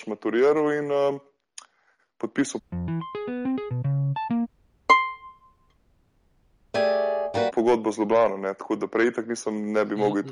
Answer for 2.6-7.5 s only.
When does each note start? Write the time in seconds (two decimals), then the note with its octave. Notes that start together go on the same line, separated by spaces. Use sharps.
2.72 F2
2.88 E3
3.01 C6
3.15 G#4
3.28 B3
3.45 C4
3.58 G#4
3.71 B2
3.84 C#3
4.16 A5
4.30 A#3
4.90 C6
6.74 A3 G4 G#4 D5 G#5
7.34 G3 A#3 F#4 B4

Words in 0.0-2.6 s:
maturiral in um, podpisal